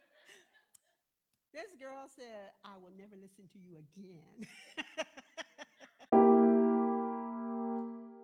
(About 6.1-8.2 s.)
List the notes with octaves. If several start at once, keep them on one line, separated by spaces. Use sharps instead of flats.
A#3 E4 G4